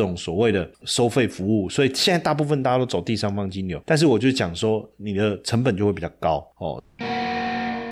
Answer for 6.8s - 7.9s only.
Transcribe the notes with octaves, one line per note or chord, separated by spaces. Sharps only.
A#3 F#4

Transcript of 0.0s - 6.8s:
种所谓的收费服务，所以现在大部分大家都走第三方金流，但是我就讲说，你的成本就会比较高哦。